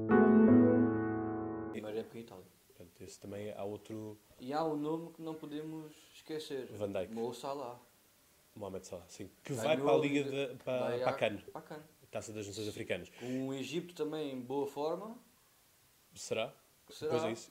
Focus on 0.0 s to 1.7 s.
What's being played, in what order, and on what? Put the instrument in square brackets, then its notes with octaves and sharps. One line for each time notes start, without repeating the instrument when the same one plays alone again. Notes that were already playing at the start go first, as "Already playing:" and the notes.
Already playing: [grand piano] A2
[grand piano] G#3 B3 F#4 A4 [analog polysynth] A3
[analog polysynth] A3
[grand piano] A2 [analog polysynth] B3